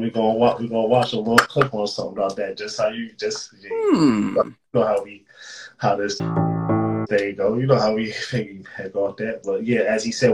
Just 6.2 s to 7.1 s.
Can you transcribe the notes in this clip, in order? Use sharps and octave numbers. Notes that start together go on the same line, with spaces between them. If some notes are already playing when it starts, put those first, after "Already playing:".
Already playing: A1
A1
A2